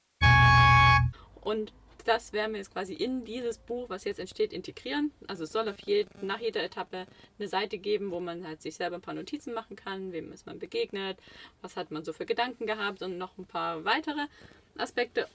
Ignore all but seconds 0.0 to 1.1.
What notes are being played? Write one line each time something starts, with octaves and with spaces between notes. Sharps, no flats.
E1 A#1 B2 G#5 C#6